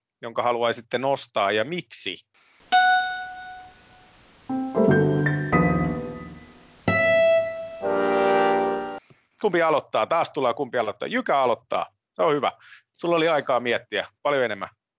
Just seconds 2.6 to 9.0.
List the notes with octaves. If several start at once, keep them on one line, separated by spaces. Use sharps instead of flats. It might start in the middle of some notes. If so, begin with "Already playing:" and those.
F#5
C4
G3 A3 A#3 G4 C5
G1 D3 F#4 A4 G6
A6
A#1 D#2 B3 B4 D#6 B6
E5
A#1 G2 G3 D4 G4 A#4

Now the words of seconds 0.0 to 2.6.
jonka haluaisitte nostaa ja miksi?